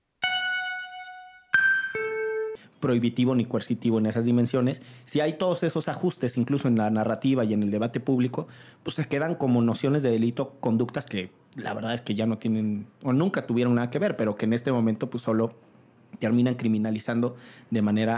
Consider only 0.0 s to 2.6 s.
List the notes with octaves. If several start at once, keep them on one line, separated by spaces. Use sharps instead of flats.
F#5
G6
A4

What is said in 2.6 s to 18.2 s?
prohibitivo ni coercitivo en esas dimensiones, si hay todos esos ajustes, incluso en la narrativa y en el debate público, pues se quedan como nociones de delito, conductas que la verdad es que ya no tienen o nunca tuvieron nada que ver, pero que en este momento pues solo terminan criminalizando de manera